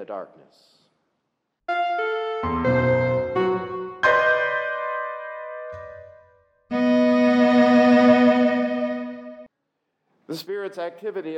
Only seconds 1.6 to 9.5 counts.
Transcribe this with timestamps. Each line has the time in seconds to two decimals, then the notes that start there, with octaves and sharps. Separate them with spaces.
1.69 F5
1.99 A4
2.43 E2 C6
2.64 B1 F#2 B2 C5
3.36 F#3 F#4 B4
4.03 B4 D5 D#5 C6 G6
6.71 B3 D#5